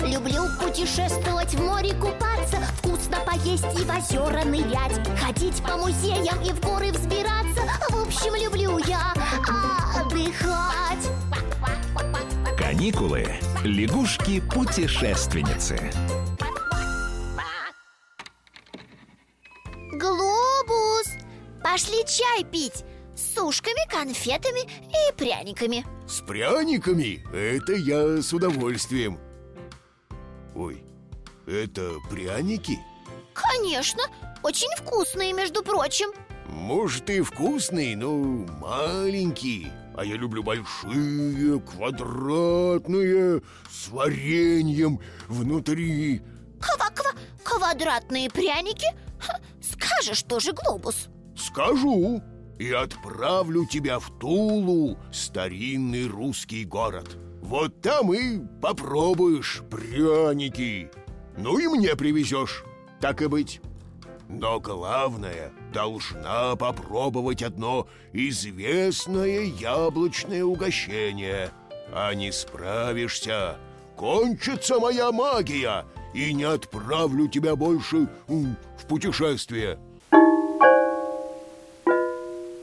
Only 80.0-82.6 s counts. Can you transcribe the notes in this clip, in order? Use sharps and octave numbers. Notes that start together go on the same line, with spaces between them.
D#4 E4 G4 D#5
C5 D5 F5 G#5 C#6
F4 B4 D#5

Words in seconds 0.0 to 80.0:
Люблю путешествовать, в море купаться Поесть и в озера нырять Ходить по музеям и в горы взбираться В общем, люблю я отдыхать Каникулы. Лягушки-путешественницы. Глобус! Пошли чай пить С сушками, конфетами и пряниками С пряниками? Это я с удовольствием Ой, это пряники? Конечно, очень вкусные, между прочим. Может и вкусные, но маленькие. А я люблю большие, квадратные, с вареньем внутри. Ква-ква, квадратные пряники? Ха, скажешь тоже глобус. Скажу и отправлю тебя в Тулу, старинный русский город. Вот там и попробуешь пряники. Ну и мне привезешь, так и быть. Но главное, должна попробовать одно известное яблочное угощение. А не справишься, кончится моя магия И не отправлю тебя больше в путешествие.